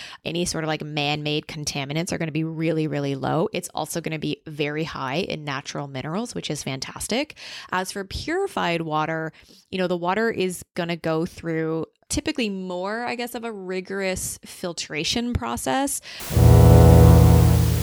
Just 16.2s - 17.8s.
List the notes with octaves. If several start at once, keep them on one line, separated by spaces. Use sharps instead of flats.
A#1 E2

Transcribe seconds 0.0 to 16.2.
any sort of like man made contaminants are going to be really, really low. It's also going to be very high in natural minerals, which is fantastic. As for purified water, you know, the water is going to go through typically more, I guess, of a rigorous filtration process.